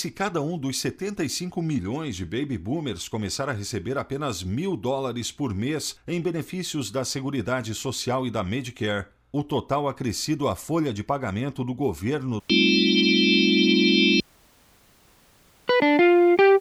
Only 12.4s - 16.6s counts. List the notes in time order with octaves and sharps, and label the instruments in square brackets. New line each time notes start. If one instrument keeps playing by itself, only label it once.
[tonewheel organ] G3 A3 C4 D#4 F4
[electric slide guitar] B4
D4
F4
G4